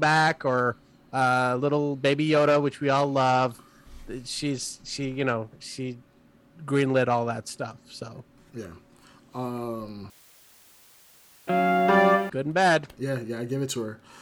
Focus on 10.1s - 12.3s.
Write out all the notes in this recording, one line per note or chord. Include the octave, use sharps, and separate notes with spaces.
F#3 C#4 F5
G3 D5 G5